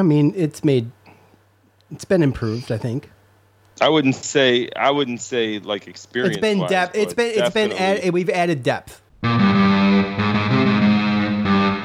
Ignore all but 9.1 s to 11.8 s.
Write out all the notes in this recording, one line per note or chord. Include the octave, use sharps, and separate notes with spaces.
A#2
G2
G2
G#2
G#2
C3
G#2
G#2
G2